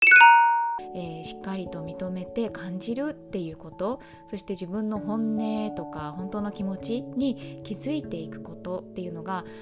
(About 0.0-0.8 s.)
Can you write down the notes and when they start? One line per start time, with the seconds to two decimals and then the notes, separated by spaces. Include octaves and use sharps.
0.02 E7
0.07 C#7
0.11 F#6
0.16 D#7
0.21 A#5